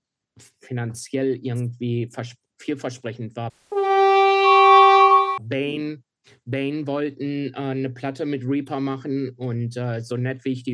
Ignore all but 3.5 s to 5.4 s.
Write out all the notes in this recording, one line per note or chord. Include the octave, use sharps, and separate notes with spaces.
G4
C#6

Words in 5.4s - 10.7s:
Bane, Bane wollten äh, eine Platte mit Reaper machen und äh, so nett wie ich die